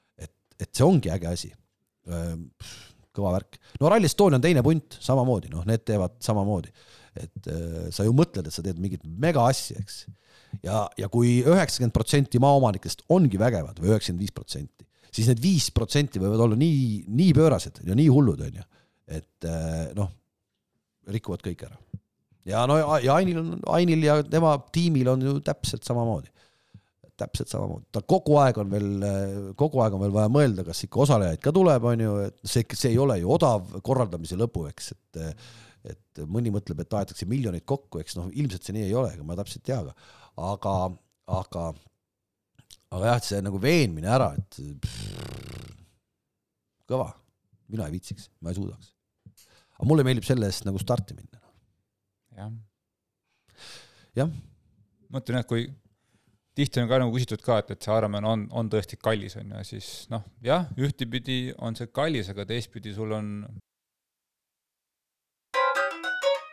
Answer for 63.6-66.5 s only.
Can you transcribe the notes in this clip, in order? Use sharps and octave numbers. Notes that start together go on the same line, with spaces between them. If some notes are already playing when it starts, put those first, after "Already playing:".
C#4 B4 C5 G5
C#4 G4 D#6 G6
E4
F#5
C#5 A#5
D#5